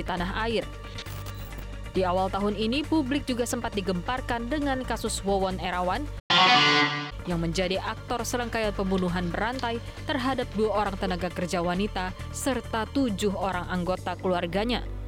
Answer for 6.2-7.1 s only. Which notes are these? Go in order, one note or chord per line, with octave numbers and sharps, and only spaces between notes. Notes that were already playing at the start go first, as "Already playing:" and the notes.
F3
F#3
B3
D3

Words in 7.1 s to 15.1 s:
yang menjadi aktor serangkaian pembunuhan berantai terhadap dua orang tenaga kerja wanita serta tujuh orang anggota keluarganya.